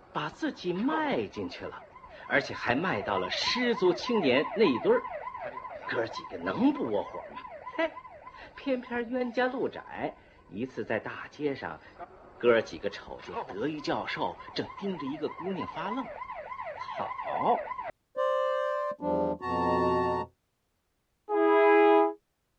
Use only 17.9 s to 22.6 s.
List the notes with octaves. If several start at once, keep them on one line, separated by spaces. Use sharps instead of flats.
C5 D5
E2 F3 G3 D4
F2 B2 F#4 A5 A#5
E4 G#4